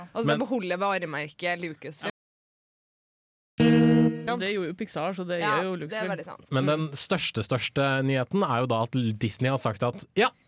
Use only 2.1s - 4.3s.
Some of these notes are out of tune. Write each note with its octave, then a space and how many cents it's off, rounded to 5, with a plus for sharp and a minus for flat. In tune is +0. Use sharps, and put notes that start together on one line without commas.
D#3 +45 A#3 +0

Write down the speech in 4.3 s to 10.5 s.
Ja, det gjorde jo Pixar, så det Ja, gjør jo det er Lucasfilm. sant. Men den største, største nyheten er jo da at Disney har sagt at ja,